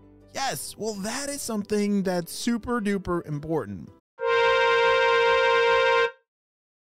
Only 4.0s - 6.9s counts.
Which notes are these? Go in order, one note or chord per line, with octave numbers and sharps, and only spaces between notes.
A#4 C5